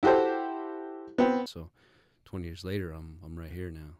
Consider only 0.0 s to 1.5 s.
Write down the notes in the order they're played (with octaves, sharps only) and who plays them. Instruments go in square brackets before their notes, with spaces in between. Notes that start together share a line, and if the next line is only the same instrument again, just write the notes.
[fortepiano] E4 F#4 G4 A4 C5
B3 C4